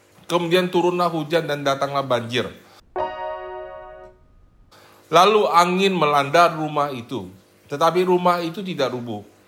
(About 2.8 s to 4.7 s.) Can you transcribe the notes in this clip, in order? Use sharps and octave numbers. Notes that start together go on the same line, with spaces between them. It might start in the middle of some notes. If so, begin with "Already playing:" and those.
F#4 C#5 D#5 A#5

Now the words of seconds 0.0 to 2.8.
Kemudian turunlah hujan dan datanglah banjir.